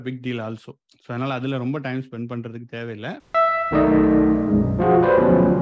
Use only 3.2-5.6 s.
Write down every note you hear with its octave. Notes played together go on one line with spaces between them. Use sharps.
E5
B1 D#3 A3 D#4 D5 D#5
B1 F#2 G#3
F3 F4 F#4 G#4
G4 B4 C5 D5
D2 B2 F3 F#3 C#4